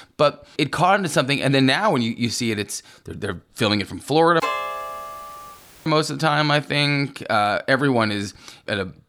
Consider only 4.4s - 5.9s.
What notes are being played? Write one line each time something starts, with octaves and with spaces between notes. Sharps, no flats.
G#4 C5 D5 E5